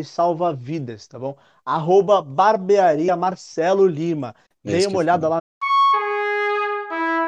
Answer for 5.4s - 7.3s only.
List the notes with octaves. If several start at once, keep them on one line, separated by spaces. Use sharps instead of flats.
C#6
G#4
E4